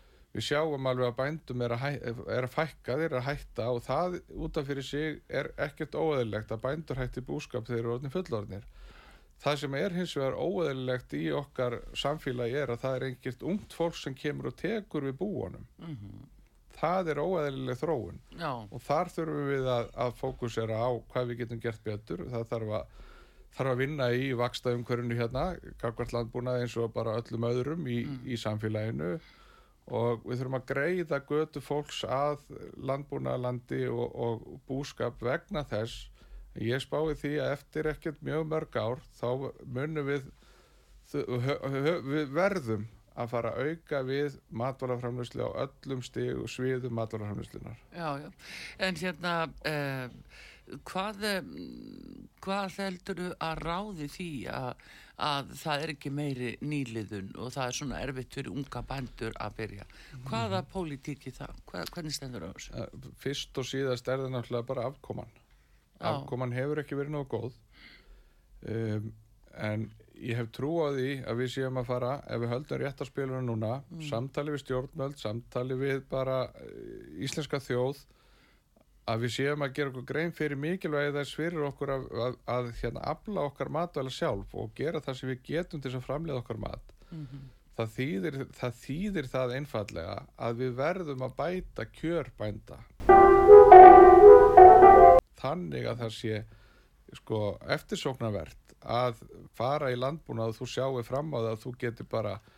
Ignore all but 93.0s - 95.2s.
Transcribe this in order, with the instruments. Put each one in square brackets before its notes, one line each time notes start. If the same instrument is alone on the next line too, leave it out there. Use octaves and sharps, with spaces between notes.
[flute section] F4 [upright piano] G4
[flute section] G#4 B4
[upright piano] F#4
[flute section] F4 [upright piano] G4
[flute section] G#4 B4
[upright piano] F#4 [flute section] A4
[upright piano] G4
[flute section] C5 F5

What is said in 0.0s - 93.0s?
við sjáum alveg að bændum er að, hæ, er að fækka, þeir að hætta og það út af fyrir sig er ekkert óeðlilegt að bændur hætti búskap þegar þeir eru orðnir fullorðnir. Það sem er hins vegar óeðlilegt í okkar samfélagi er að það er einhvert ungt fólk sem kemur og tekur við búanum það er óeðlileg þróun. Já, og þar þurfum við að, að fókusera á hvað við getum gert betur. Það þarf að, þarf að vinna í vaksta umhverfinu hérna, gagvart landbúnaði eins og bara öllum öðrum í, í samfélaginu og við þurfum að greiða götu fólks að landbúnaðalandi og, og búskap vegna þess ég spái því að eftir ekkert mjög mörg ár þá munum við við verðum að fara að auka við matvælaframlöslu á öllum stig og sviðum matvælaframlöslunar já, já. En hérna, eh, hvað, eh, hvað heldur að ráði því að, að það er ekki meiri nýliðun og það er svona erfitt fyrir unga bændur að byrja? Hvaða pólitík í það? Hvað, hvernig stendur á þessu? Eh, fyrst og síðast er það náttúrulega bara afkoman Já. afkoman hefur ekki verið nógu góð um, en ég hef trú á því að við séum að fara ef við höldum réttarspiluna núna samtali við stjórnmöld, samtali við bara uh, íslenska þjóð að við séum að gera okkur grein fyrir mikilvægi þess fyrir okkur að, að, að hérna afla okkar matvæla sjálf og gera það sem við getum til þess að framleiða okkar mat. Það, þýðir, það þýðir það einfallega að við verðum að bæta kjörbænda